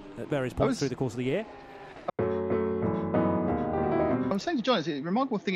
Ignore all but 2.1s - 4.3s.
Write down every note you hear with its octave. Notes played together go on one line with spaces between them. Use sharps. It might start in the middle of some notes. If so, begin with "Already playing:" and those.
F#2 F#3 A3
F#2 F#3 A3
G1 F#2 E3 A3
G1 F#2 E3 A3 B3 D#4
E1 D#2 D#3
E1 D#2 D#3 G4
F#4
E4
D#4
B2 G3 C4